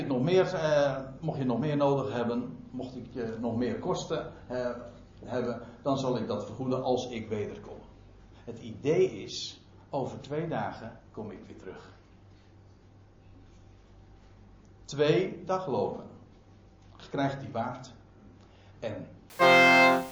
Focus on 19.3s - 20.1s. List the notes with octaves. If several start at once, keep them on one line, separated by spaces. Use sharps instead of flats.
C3 F3 C5